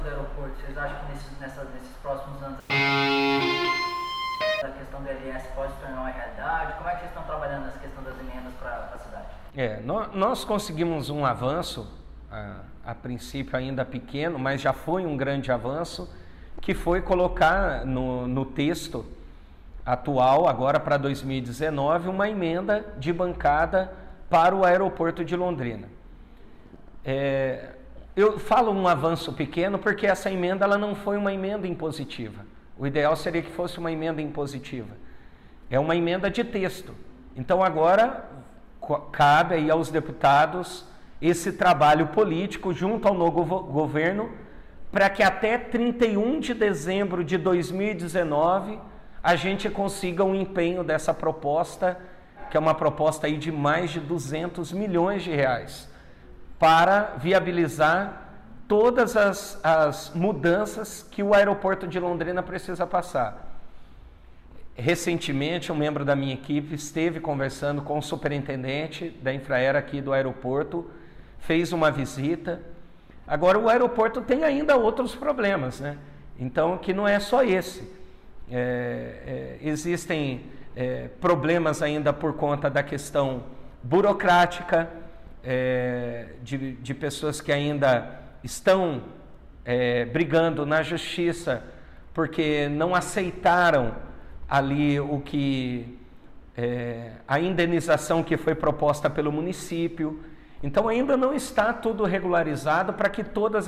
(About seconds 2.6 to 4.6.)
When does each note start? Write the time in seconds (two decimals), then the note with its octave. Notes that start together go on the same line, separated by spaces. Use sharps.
2.71 C#3
3.41 F4
3.65 C6
4.41 D#5